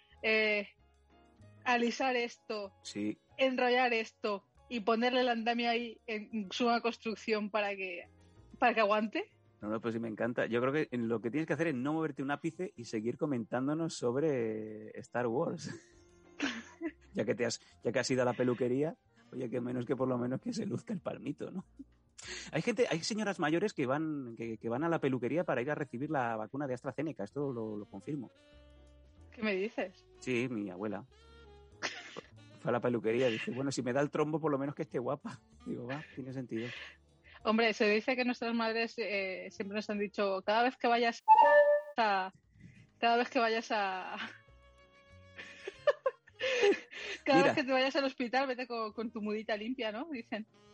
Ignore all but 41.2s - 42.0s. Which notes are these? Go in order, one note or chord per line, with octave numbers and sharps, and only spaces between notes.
A5
A#5
D5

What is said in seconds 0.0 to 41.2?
eh, alisar esto, sí. enrollar esto y ponerle el andamio ahí en suma construcción para que para que aguante. No, no, pues sí me encanta. Yo creo que lo que tienes que hacer es no moverte un ápice y seguir comentándonos sobre Star Wars. ya que te has, ya que has ido a la peluquería, oye, que menos que por lo menos que se luzca el palmito, ¿no? Hay gente, hay señoras mayores que van, que, que van a la peluquería para ir a recibir la vacuna de AstraZeneca, esto lo, lo confirmo. ¿Qué me dices? Sí, mi abuela. Fue a la peluquería dice, bueno, si me da el trombo, por lo menos que esté guapa. Digo, va, tiene sentido. Hombre, se dice que nuestras madres eh, siempre nos han dicho, cada vez que vayas